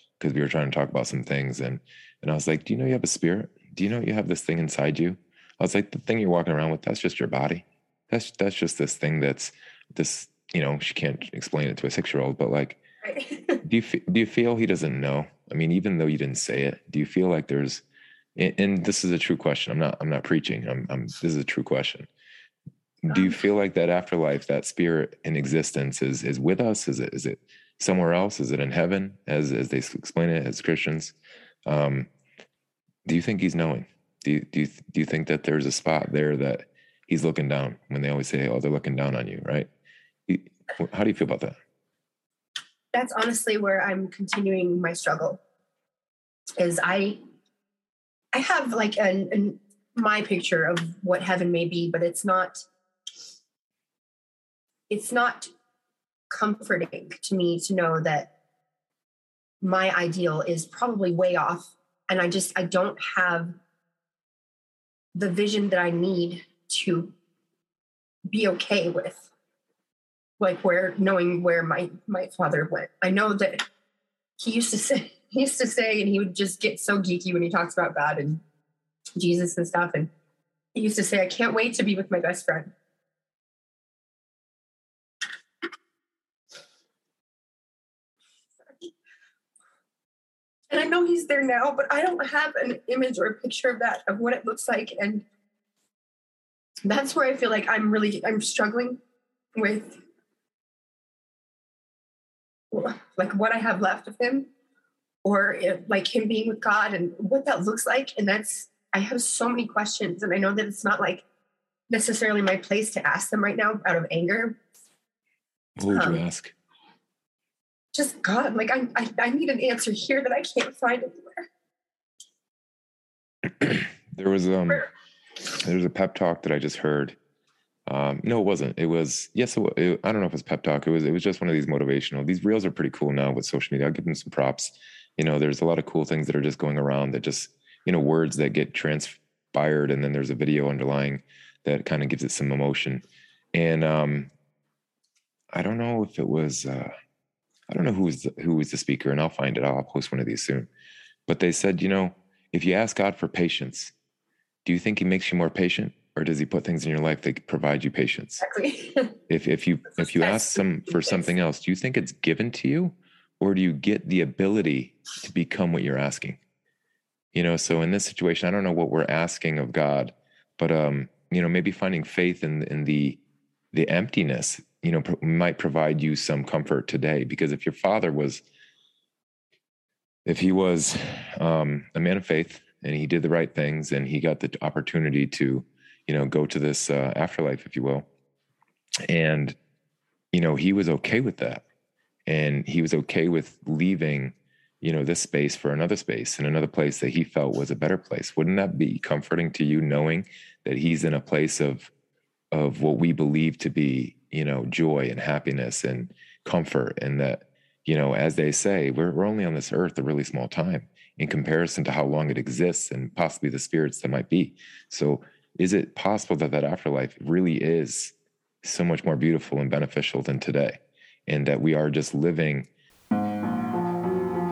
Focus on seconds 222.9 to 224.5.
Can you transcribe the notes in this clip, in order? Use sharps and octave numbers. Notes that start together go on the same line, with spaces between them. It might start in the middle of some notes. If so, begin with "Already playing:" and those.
G#2
A#1
F3
F#2
F3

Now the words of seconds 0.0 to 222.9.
because we were trying to talk about some things. And, and I was like, do you know you have a spirit? Do you know you have this thing inside you? I was like, the thing you're walking around with, that's just your body. That's, that's just this thing that's this, you know, she can't explain it to a six year old, but like, do you, do you feel he doesn't know? I mean, even though you didn't say it, do you feel like there's, and this is a true question. I'm not I'm not preaching. I'm, I'm this is a true question. do you feel like that afterlife, that spirit in existence is is with us? Is it is it somewhere else? Is it in heaven, as as they explain it as Christians? Um, do you think he's knowing? Do you, do you do you think that there's a spot there that he's looking down when they always say, "Oh, they're looking down on you," right? How do you feel about that? That's honestly where I'm continuing my struggle. Is I I have like an, an my picture of what heaven may be, but it's not it's not comforting to me to know that my ideal is probably way off and i just i don't have the vision that i need to be okay with like where knowing where my my father went. I know that he used to say he used to say and he would just get so geeky when he talks about god and jesus and stuff. And he used to say i can't wait to be with my best friend. And I know he's there now, but I don't have an image or a picture of that, of what it looks like. And that's where I feel like I'm really, I'm struggling with like what I have left of him or if, like him being with God and what that looks like. And that's, I have so many questions. And I know that it's not like necessarily my place to ask them right now out of anger. What would um, you ask? just God, like I, I, I need an answer here that I can't find anywhere. there was um, there was a pep talk that I just heard. Um, no, it wasn't. It was yes. It, it, I don't know if it was pep talk. It was it was just one of these motivational. These reels are pretty cool now with social media. I'll give them some props. You know, there's a lot of cool things that are just going around that just you know words that get transpired, and then there's a video underlying that kind of gives it some emotion. And um, I don't know if it was. Uh, I don't know who was who was the speaker, and I'll find it. I'll post one of these soon. But they said, you know, if you ask God for patience, do you think He makes you more patient, or does He put things in your life that provide you patience? Exactly. if if you if you ask some for something else, do you think it's given to you, or do you get the ability to become what you're asking? You know, so in this situation, I don't know what we're asking of God, but um, you know, maybe finding faith in in the the emptiness you know might provide you some comfort today because if your father was if he was um, a man of faith and he did the right things and he got the opportunity to you know go to this uh, afterlife if you will. And you know he was okay with that. And he was okay with leaving you know this space for another space and another place that he felt was a better place. Wouldn't that be comforting to you knowing that he's in a place of of what we believe to be you know joy and happiness and comfort? And that you know as they say we're, we're only on this earth a really small time in comparison to how long it exists and possibly the spirits that might be. So is it possible that that afterlife really is so much more beautiful and beneficial than today? And that we are just living